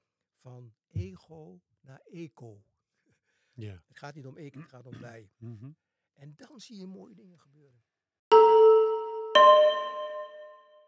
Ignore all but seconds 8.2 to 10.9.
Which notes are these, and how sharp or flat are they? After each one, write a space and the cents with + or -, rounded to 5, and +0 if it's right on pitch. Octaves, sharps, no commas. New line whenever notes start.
A4 +0 A#5 +0
D#5 -40 C6 +0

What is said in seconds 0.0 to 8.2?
van ego naar eco. Ja. Het gaat niet om ik, het gaat om wij. Mhm. En dan zie je mooie dingen gebeuren.